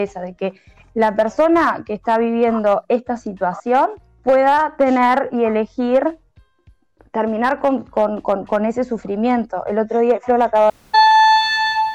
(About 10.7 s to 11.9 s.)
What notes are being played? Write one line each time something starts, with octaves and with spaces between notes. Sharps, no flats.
A5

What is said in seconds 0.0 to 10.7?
esa, de que la persona que está viviendo esta situación pueda tener y elegir terminar con, con, con, ese sufrimiento. El otro día, Flor lo acaba